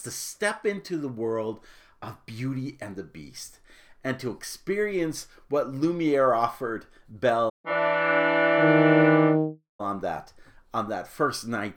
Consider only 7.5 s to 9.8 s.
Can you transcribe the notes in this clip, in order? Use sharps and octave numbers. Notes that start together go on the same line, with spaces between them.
E3 D4
D#3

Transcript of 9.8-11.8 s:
on that on that first night